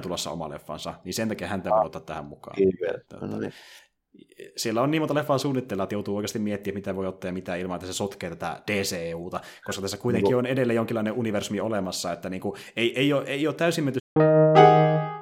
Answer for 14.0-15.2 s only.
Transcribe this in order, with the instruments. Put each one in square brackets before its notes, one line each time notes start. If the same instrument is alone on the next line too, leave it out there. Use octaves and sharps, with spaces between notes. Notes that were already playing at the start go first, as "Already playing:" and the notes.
[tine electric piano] D#3 D#5
[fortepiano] G4 G#4 F#5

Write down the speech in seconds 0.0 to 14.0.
on tulossa oma leffansa, niin sen takia häntä voi ottaa tähän mukaan. Tuota, no niin siellä on niin monta leffaa suunnitella, että joutuu oikeasti miettimään, mitä voi ottaa ja mitä ilman, että se sotkee tätä DCUta, koska tässä kuitenkin no. on edelleen jonkinlainen universumi olemassa, että niin kuin, ei, ei, ole, ei ole täysin menty